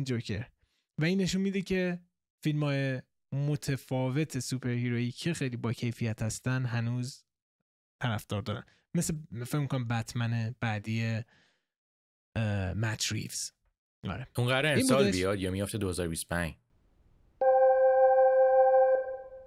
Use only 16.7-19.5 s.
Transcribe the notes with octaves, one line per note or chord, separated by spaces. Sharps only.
C5 G5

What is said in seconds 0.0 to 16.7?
Joker. و این نشون میده که فیلم های متفاوت superhero یی که خیلی با کیفیت هستن هنوز طرفدار دارن. مثل فکر می‌کنم بتمن بعدی مت ریوز. آره. اون قراره امسال بیاد یا میافته 2025